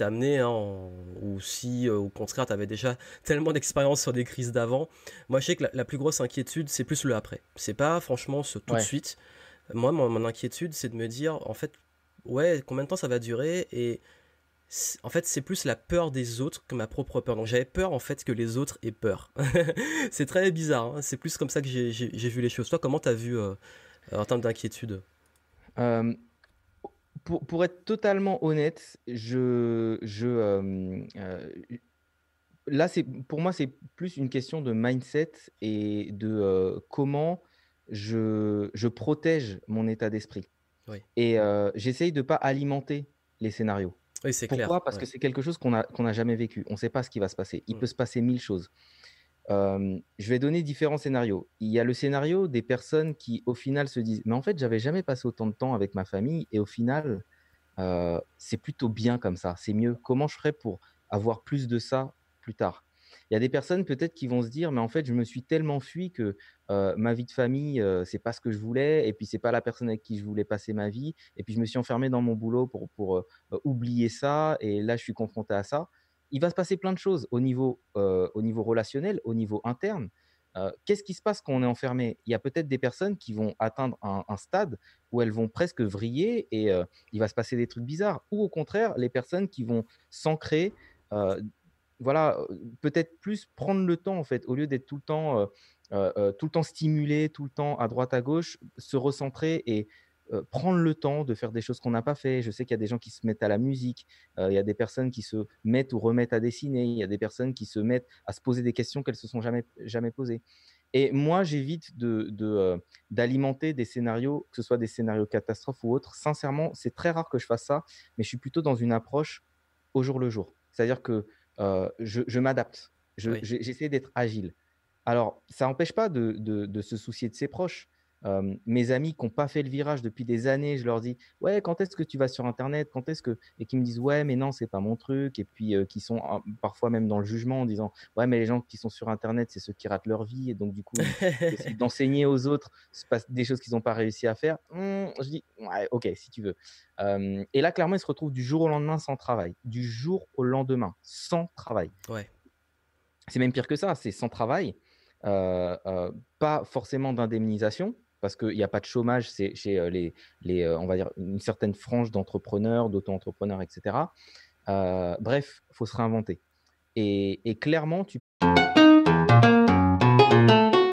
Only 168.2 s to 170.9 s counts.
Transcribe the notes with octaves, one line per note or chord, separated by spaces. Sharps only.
F2
F#5
D#4
E2
A#2
A#3
F#2
B2
G#4
A#2
A3
F#4